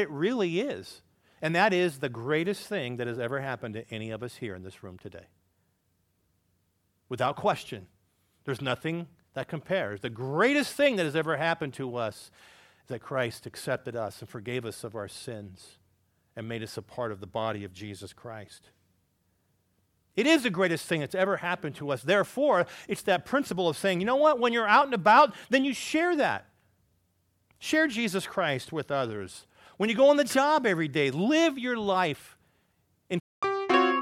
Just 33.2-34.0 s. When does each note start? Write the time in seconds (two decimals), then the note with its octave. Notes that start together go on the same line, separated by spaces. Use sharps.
33.43 G4 D6
33.69 C4 F4 F#4 C#5